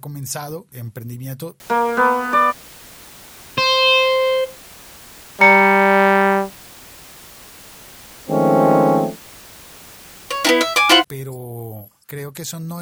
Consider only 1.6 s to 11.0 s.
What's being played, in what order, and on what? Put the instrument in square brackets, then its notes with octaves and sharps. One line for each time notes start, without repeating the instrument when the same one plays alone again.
[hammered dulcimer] A#3
B3
D5
[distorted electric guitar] C5
[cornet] G3 [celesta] D5 A#5 C#7
[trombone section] D#3 F3 G#3 A3 C4 C#4
[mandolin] C#5
B3 D#4 E4
E5
G#5 D6
E4 F4 C5 F#5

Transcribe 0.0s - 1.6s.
comenzado, emprendimiento,